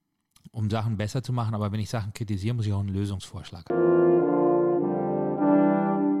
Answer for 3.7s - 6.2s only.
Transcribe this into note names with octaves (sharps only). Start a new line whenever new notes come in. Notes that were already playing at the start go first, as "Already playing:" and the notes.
Already playing: F2 E3 A#3 F4
D3 F3 A#3 D4 F4
F2 D3 G3
E3 G3 D4